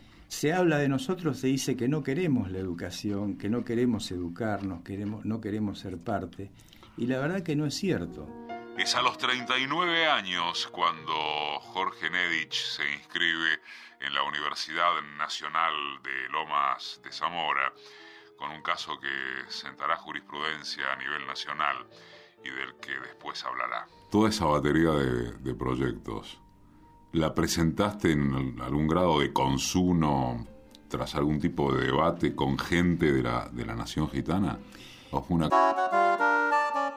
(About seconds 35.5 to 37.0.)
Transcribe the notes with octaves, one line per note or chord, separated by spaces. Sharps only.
C#4 E4 F#4 C#5
F#4 C#5 F#5
G3 F4 F5
D4 A#4
D5 A5
C#4 D5